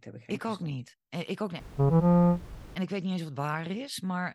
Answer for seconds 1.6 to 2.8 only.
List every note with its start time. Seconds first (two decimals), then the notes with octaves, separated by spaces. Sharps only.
1.79 C#3
1.90 E3
2.01 F3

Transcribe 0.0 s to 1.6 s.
Heb ik geen ik ook niet. Ik ook niet.